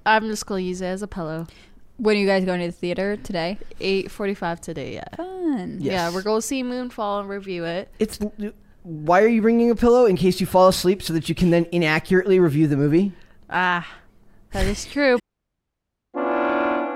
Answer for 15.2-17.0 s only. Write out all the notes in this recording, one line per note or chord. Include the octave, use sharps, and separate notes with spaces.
B3 C#4 D4 E4 F4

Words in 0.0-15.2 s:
I'm just gonna use it as a pillow. when are you guys going to the theater today? Eight forty-five today. Yeah. Fun. Yes. Yeah, we're going to see Moonfall and review it. It's why are you bringing a pillow in case you fall asleep so that you can then inaccurately review the movie? Ah, that is true.